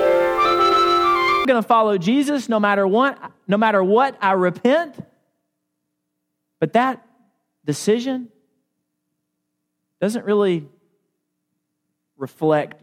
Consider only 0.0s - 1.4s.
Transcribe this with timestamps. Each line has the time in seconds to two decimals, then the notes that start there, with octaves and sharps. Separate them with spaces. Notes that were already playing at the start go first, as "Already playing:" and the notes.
Already playing: F4 G4 A4 C5 D5
0.37 D6
0.45 F4 E6
0.58 G4 E6
0.72 F4 E6
0.88 E6
1.03 D6
1.15 C6
1.28 D6